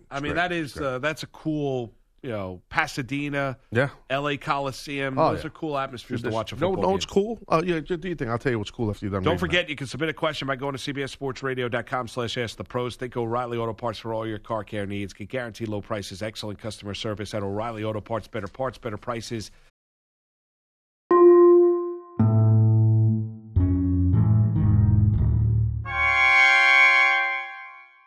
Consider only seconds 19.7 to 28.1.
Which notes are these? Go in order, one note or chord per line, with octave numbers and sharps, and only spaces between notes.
F4
A2
F2 C#4
A2 E3 G#3
E1 G#2 D#3
D1 G#1
F4 C#5 G5 C6 C#6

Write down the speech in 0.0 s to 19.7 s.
I mean, great. that is uh, that's a cool. You know, Pasadena, Yeah. L.A. Coliseum. Oh, Those yeah. are cool atmospheres to watch a no, football no, game. it's cool. Uh, yeah, do your thing. I'll tell you what's cool after you're done. Don't forget, you can submit a question by going to cbssportsradio.com slash ask the pros. Think O'Reilly Auto Parts for all your car care needs. Get guaranteed low prices, excellent customer service at O'Reilly Auto Parts. Better parts, better prices